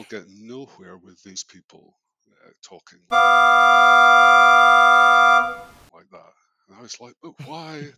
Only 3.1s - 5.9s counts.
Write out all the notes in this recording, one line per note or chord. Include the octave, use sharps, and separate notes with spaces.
B3 F5 D6